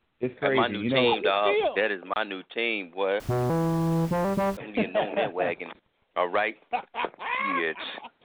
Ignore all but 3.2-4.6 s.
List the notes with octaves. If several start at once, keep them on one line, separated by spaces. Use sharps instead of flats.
B2
E3
F3
G3
G3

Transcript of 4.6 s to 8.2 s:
I'm getting on that wagon. All right, Yes.